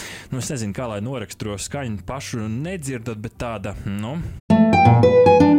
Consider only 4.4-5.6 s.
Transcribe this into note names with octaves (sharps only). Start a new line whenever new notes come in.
A3
G5
A#2
B4
G#5
D4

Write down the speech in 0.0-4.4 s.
nu, es nezinu, kā lai noraksturo skaņu pašu nedzirdat, bet tāda, nu,